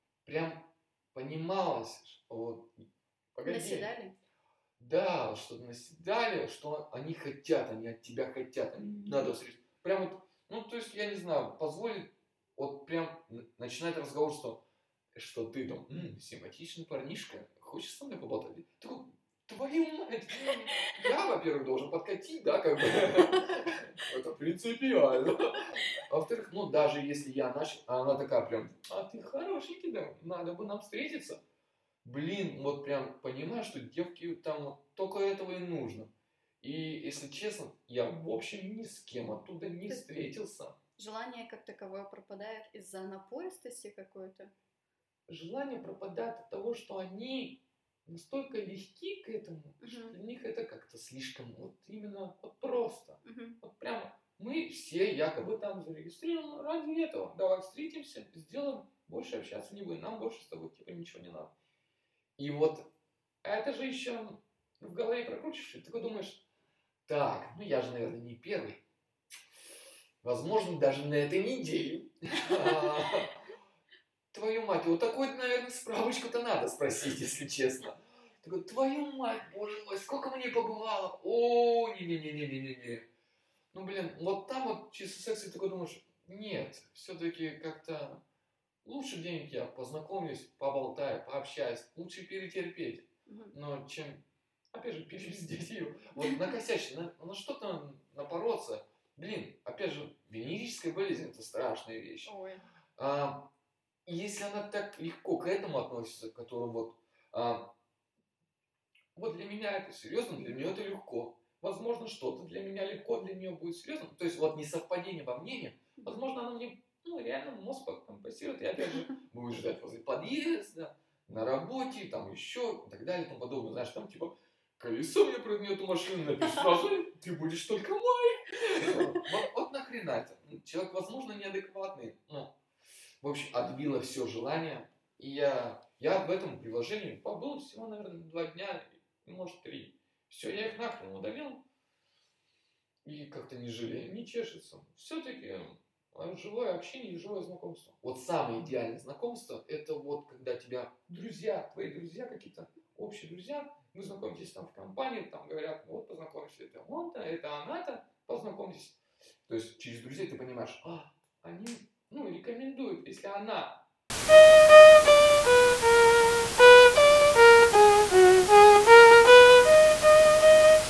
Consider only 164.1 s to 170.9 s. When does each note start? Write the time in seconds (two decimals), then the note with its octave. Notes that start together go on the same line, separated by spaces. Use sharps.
164.30 D#5
164.69 D#5
165.06 D5
165.45 B4
165.83 A#4
166.59 B4
166.97 D5
167.36 A#4
167.74 G#4
168.12 F#4
168.49 G#4
168.87 A#4
169.26 B4
169.64 D#5
170.02 D#5
170.40 D#5